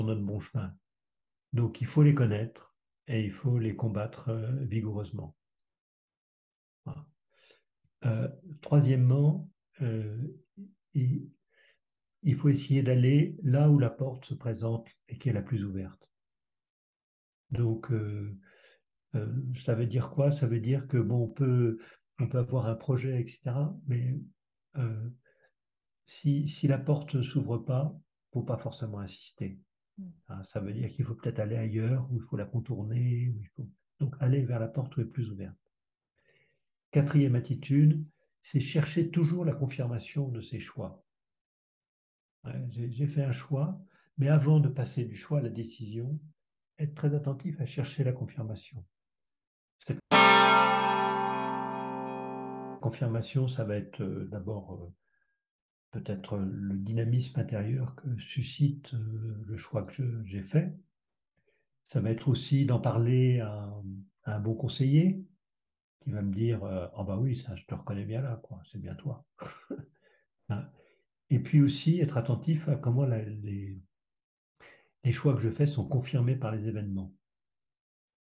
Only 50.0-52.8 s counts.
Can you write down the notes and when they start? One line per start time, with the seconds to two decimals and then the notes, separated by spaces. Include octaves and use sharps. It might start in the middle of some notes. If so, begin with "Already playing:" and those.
50.11 C3 G3 A3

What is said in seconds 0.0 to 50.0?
notre bon chemin. Donc, il faut les connaître et il faut les combattre euh, vigoureusement. troisièmement, il, il faut essayer d'aller là où la porte se présente et qui est la plus ouverte. Donc, euh, euh, ça veut dire quoi? Ça veut dire que bon, on peut, on peut avoir un projet, etc. Mais euh, si, si, la porte ne s'ouvre pas, il ne faut pas forcément insister. Mm. Hein, ça veut dire qu'il faut peut-être aller ailleurs, ou il faut la contourner. il faut... Donc, aller vers la porte où elle est plus ouverte. Quatrième attitude, c'est chercher toujours la confirmation de ses choix. J'ai fait un choix, mais avant de passer du choix à la décision, être très attentif à chercher la confirmation. Cette